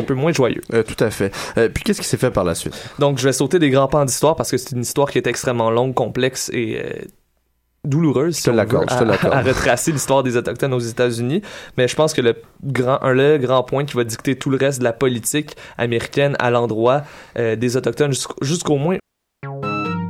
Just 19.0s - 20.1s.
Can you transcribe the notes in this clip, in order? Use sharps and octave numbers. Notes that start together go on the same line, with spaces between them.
C#3
G#2 D#3 E6
G2 F3 A#4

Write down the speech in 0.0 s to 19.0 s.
un peu moins joyeux. Euh, tout à fait. Euh, puis qu'est-ce qui s'est fait par la suite? Donc, je vais sauter des grands pans d'histoire parce que c'est une histoire qui est extrêmement longue, complexe et euh, douloureuse. Je te l'accorde, je te à, l'accorde. à retracer l'histoire des Autochtones aux États-Unis. Mais je pense que le grand, un, le grand point qui va dicter tout le reste de la politique américaine à l'endroit euh, des Autochtones jusqu'au moins